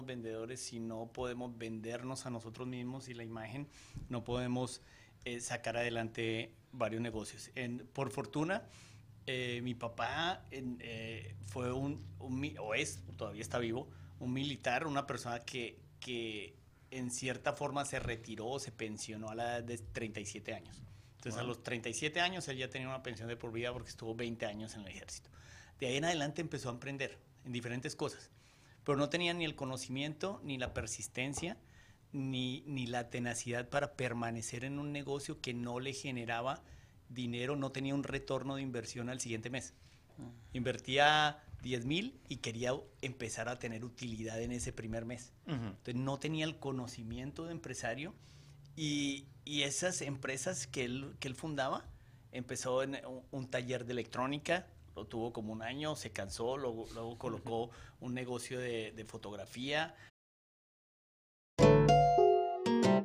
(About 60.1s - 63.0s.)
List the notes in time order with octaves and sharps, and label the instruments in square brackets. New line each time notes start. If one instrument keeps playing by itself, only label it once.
[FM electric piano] A1 D3 C#5 [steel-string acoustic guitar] E3 F#3 A3
[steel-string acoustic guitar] F5
[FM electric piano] F#4 G#4
[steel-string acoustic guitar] A#3
A2 C3 G3